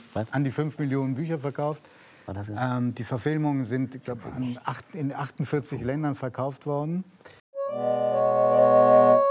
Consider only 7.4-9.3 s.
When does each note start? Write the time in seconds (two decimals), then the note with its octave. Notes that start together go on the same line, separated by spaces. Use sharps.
7.55 C#5
7.67 B2 G#3 B3 D5
8.12 C#5
8.50 D5
8.57 C#5